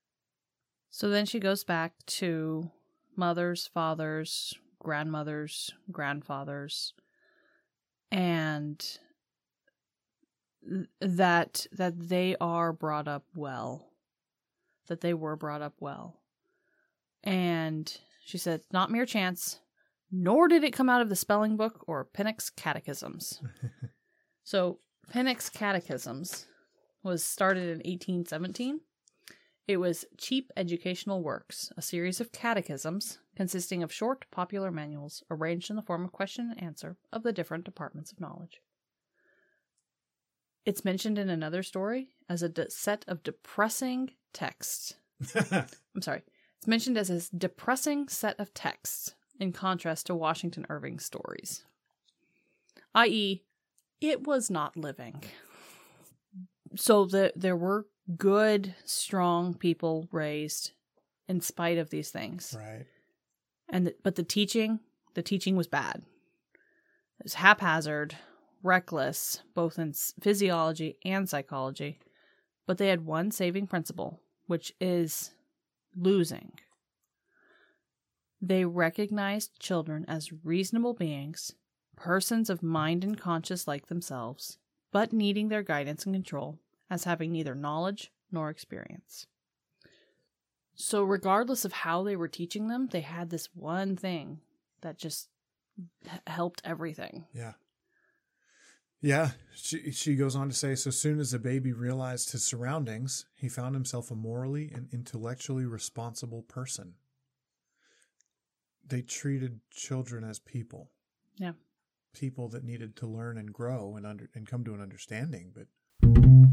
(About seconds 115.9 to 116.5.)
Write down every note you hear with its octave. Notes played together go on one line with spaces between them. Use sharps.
A#2
B2
C3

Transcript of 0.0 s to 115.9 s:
So then she goes back to mothers, fathers, grandmothers, grandfathers and th- that that they are brought up well. That they were brought up well. And she said, not mere chance, nor did it come out of the spelling book or Pinnock's catechisms. So Pinnock's Catechisms was started in 1817. It was cheap educational works, a series of catechisms consisting of short, popular manuals arranged in the form of question and answer of the different departments of knowledge. It's mentioned in another story as a de- set of depressing texts. I'm sorry. It's mentioned as a depressing set of texts in contrast to Washington Irving's stories. I.e., it was not living. So the, there were good, strong people raised in spite of these things. right. And the, but the teaching, the teaching was bad. It was haphazard, reckless, both in physiology and psychology. But they had one saving principle, which is losing. They recognized children as reasonable beings, persons of mind and conscience like themselves, but needing their guidance and control, as having neither knowledge nor experience. So, regardless of how they were teaching them, they had this one thing that just helped everything. Yeah. Yeah, she she goes on to say so soon as the baby realized his surroundings, he found himself a morally and intellectually responsible person. They treated children as people. Yeah. People that needed to learn and grow and under and come to an understanding, but